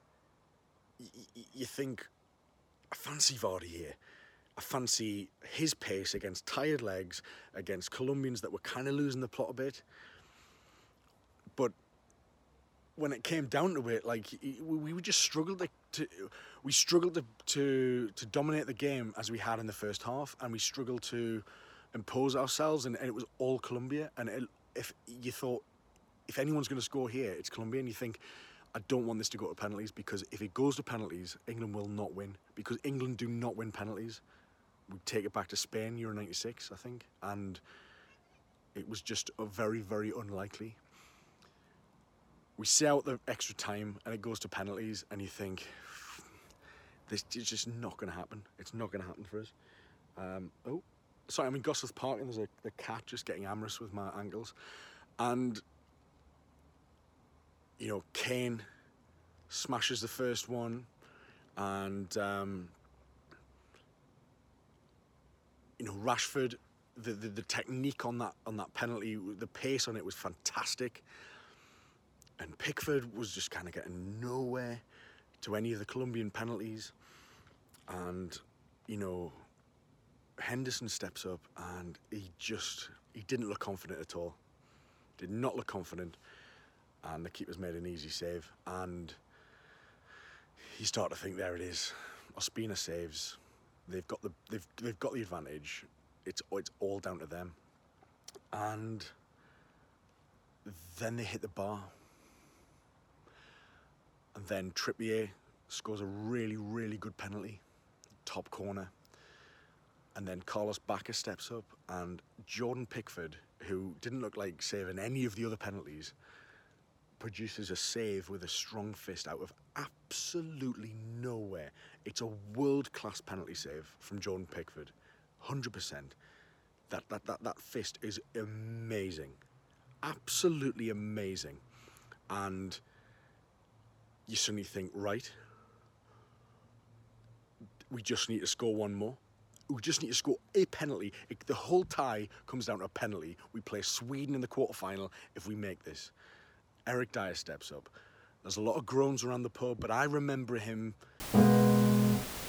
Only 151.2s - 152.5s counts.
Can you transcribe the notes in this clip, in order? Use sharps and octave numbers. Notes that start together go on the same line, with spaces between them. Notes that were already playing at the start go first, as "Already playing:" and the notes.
B2 G#3 A#3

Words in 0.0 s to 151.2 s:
y- y- you think, I fancy Vardy here. I fancy his pace against tired legs, against Colombians that were kind of losing the plot a bit. But when it came down to it, like we, we just struggled to, to we struggled to, to, to dominate the game as we had in the first half, and we struggled to impose ourselves, and, and it was all Colombia. And it, if you thought if anyone's going to score here, it's Colombia, and you think I don't want this to go to penalties because if it goes to penalties, England will not win because England do not win penalties we take it back to Spain, Euro 96, I think, and it was just a very, very unlikely. we see out the extra time and it goes to penalties, and you think, this is just not going to happen. It's not going to happen for us. Um, oh, sorry, I'm in Gosforth Park and there's a cat just getting amorous with my ankles. And, you know, Kane smashes the first one and, um, you know, Rashford, the, the, the technique on that on that penalty, the pace on it was fantastic. And Pickford was just kind of getting nowhere to any of the Colombian penalties. And, you know, Henderson steps up and he just, he didn't look confident at all. Did not look confident. And the keeper's made an easy save. And you start to think, there it is. Ospina saves. They've got the, they've, they've got the advantage. It's, it's all down to them. And then they hit the bar and then Trippier scores a really, really good penalty, top corner. And then Carlos Bacca steps up, and Jordan Pickford, who didn't look like saving any of the other penalties, produces a save with a strong fist out of absolutely nowhere. It's a world class penalty save from Jordan Pickford, 100%. That, that, that, that fist is amazing, absolutely amazing. And you suddenly think, right, we just need to score one more. We just need to score a penalty. It, the whole tie comes down to a penalty. We play Sweden in the quarterfinal if we make this. Eric Dier steps up. There's a lot of groans around the pub, but I remember him.